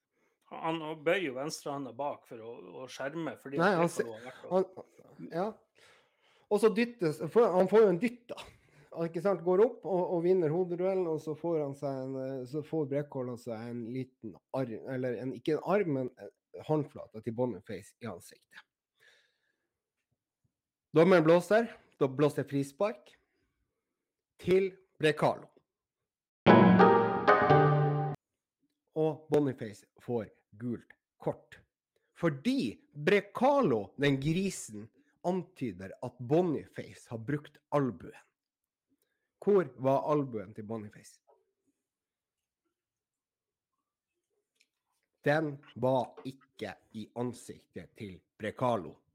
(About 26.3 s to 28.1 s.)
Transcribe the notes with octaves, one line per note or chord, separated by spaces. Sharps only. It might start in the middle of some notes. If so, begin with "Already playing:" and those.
A#2 F#3 G#3 E4 B4 G#5
G4 G#4 A#4
G#4 C5 D5 D#5 F#5
D3 G4